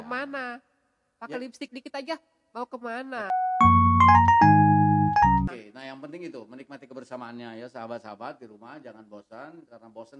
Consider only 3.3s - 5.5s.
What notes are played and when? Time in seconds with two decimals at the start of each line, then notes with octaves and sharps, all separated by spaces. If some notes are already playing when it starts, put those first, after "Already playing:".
Already playing: F#5
3.61 F#2 F3 A#3 C#6
4.00 C6
4.09 G#5
4.15 A#5
4.28 A#5
4.41 G#2 D#3 G#3 D#4 G#5
5.16 G#5
5.22 C2 C3 F#3 C#4 A#5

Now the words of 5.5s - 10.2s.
Oke, nah yang penting itu menikmati kebersamaannya ya sahabat-sahabat di rumah jangan bosan karena bosan